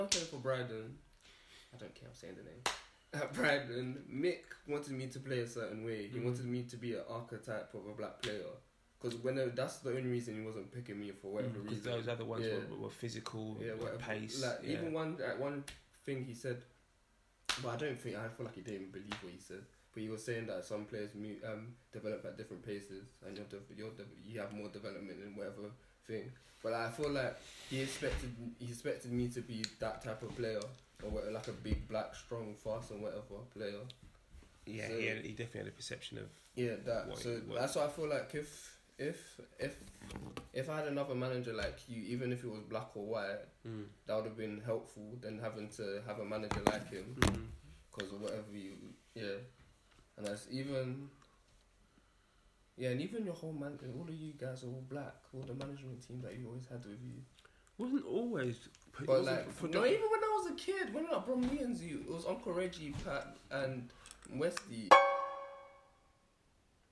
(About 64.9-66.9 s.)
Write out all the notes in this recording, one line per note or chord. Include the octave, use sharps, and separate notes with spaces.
C#5 G5 C#6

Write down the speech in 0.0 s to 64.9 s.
was playing for Bryden, I don't care. I'm saying the name. At Bryden, Mick wanted me to play a certain way. He Mhm. wanted me to be an archetype of a black player. Because when that's the only reason he wasn't picking me for whatever because reason. those other ones Yeah. were, were physical, yeah, whatever. pace. Like yeah. even one at one thing he said, but I don't think I feel like he didn't believe what he said. But you were saying that some players um develop at different paces, and you're, de- you're de- you have more development in whatever thing. But I feel like he expected he expected me to be that type of player, or what- like a big black, strong, fast, and whatever player. yeah, so- he, had, he definitely had a perception of Yeah, that. What- so what- that's why I feel like if if if if I had another manager like you, even if it was black or white, mm, that would have been helpful than having to have a manager like him mm, because of whatever you yeah and that's even yeah and even your whole man all of you guys are all black all the management team that you always had with you wasn't always. but wasn't like no even when I was a kid when I brought me and you it was Uncle Reggie Pat and Westy